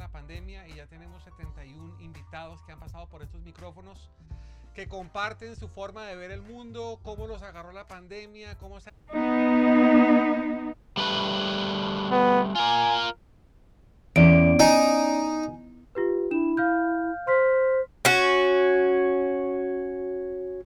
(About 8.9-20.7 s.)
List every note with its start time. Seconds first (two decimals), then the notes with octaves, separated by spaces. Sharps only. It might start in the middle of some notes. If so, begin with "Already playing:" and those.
9.12 B3 D#4
10.97 G3 A3 B4
12.12 B3
12.55 F4 A#4 G#5
14.16 E2 C#4 D5 D7
14.60 D#4 G#5
15.95 F4 G4 B4
16.31 D4 E4 E7
16.57 F5 F6 G6
17.27 C5 C6 F6 B6
18.05 C#4 F#4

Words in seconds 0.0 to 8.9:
la pandemia y ya tenemos 71 invitados que han pasado por estos micrófonos que comparten su forma de ver el mundo, cómo los agarró la pandemia, cómo se